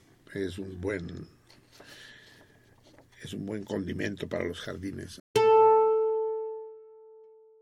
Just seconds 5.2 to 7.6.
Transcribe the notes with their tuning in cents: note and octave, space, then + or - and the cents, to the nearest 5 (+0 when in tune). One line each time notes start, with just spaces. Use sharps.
A4 +0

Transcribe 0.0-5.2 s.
Es un buen es un buen condimento para los jardines.